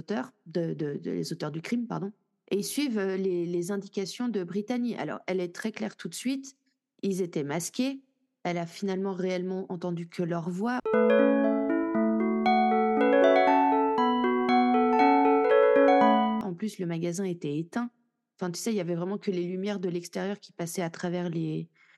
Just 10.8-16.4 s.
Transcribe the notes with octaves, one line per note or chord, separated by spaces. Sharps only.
A4
A3 B4
C#5
C#4
A4 E5
E4
A3
F#4
A3 F#5
A4
C#4 B4
C#5
F#4 E5
F#5
C#4 A5
A4
B3 B5
F#4
B3 F#5
A4
A5
C#4 F#5
A4
B4
A4 C#5
B4
C#4 C#5
F#5
A3 B5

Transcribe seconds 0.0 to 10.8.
auteurs de, de- de- les auteurs du crime, pardon. Et ils suivent euh, les, les indications de Brittany. Alors elle est très claire tout de suite. Ils étaient masqués. Elle a finalement réellement entendu que leur voix.